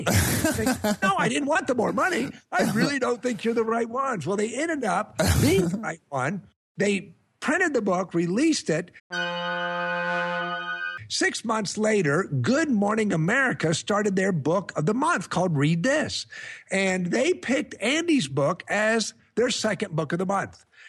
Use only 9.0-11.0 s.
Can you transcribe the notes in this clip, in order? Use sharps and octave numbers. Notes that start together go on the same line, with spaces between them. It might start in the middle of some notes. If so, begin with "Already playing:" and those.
F3 D#6 F#6 G6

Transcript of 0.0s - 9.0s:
no, I didn't want the more money. I really don't think you're the right ones. Well, they ended up being the right one. They printed the book, released it.